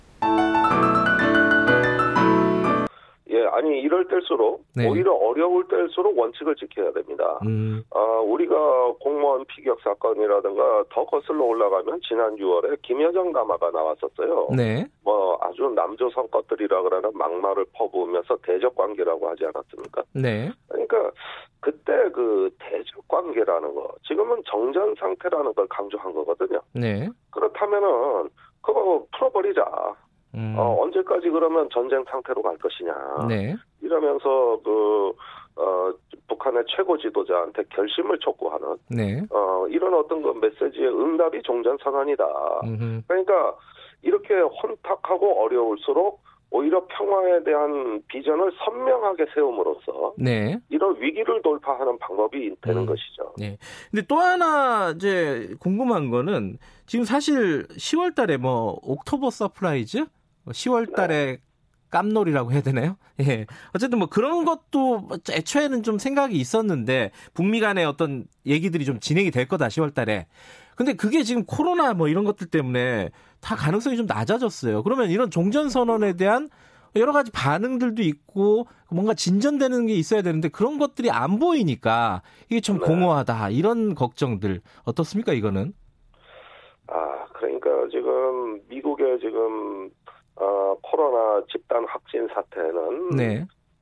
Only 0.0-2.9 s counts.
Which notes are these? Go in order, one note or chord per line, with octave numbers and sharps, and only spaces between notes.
A2 A3 E4 A5
F#5
A5
E6
B2 F#3 A3 E4 D6
E6
E6
F#6
A2 A3 D4 A6
F#6
F#6
B2 B3 D4 F#6
A6
E6
B2 F#3 A3 E4 B5
B2 A3 D4 D6